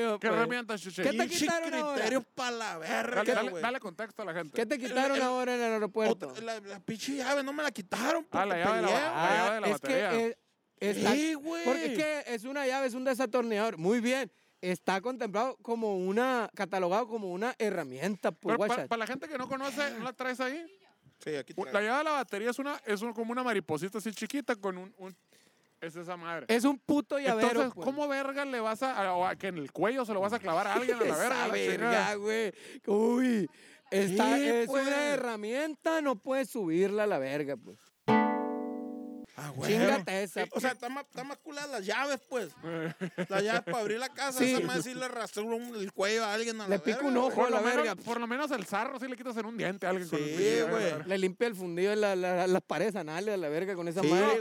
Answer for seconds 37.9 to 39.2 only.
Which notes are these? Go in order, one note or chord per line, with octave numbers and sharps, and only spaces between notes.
A3 B3 D4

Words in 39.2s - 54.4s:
Ah, güey. Chingate esa. Sí, O sea, están más, están más culadas las llaves, pues. Las llaves para abrir la casa. Sí. Esa más sí le rastró el cuello a alguien a Le la pico verga, un ojo. Por la lo, menos, verga. por lo menos el zarro sí le quitas en un diente a alguien con el Sí, güey. Le limpia el fundido de la- la- las paredes anales a la verga con esa Sí, madre.